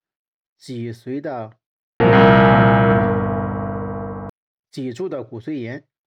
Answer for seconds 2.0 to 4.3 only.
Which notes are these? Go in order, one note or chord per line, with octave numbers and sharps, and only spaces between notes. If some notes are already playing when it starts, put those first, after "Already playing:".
Already playing: C2 A#2 F3 A#4
C2
A#2 F3
G1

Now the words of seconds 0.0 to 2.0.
脊髓的